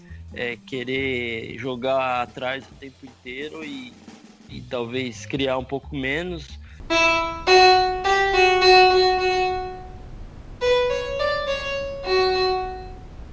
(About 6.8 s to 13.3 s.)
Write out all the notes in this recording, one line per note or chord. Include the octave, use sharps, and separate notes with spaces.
E4
F#4
G4
F#4
F#4
F#4
F#4
B4
C#5
D5
C#5
F#4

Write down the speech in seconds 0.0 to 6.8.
é, querer jogar atrás o tempo inteiro e, e talvez criar um pouco menos